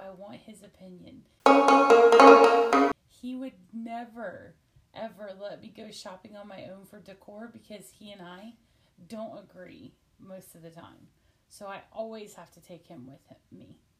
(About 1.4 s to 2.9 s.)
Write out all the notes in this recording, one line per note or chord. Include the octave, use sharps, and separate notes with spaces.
C#4
C#4
A#3
A#3
C#4
A#3
A#3
C#3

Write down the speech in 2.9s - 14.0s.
he would never, ever let me go shopping on my own for decor because he and I don't agree most of the time. So I always have to take him with him, me.